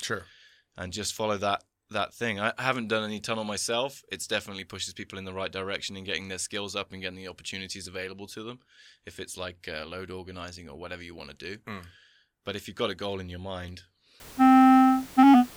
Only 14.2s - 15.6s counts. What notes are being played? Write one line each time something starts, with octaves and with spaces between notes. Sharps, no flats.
C4
C4
C#4
B3